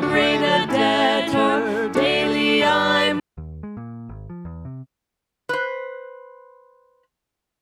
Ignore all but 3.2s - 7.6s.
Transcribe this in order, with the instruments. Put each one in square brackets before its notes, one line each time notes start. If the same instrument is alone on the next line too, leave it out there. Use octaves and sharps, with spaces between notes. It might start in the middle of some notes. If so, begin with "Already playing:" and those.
[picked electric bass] D#2
G#3
A#2
G#1
F3
E2
C3
[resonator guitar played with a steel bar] B4 C5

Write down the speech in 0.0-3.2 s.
great a debtor daily I'm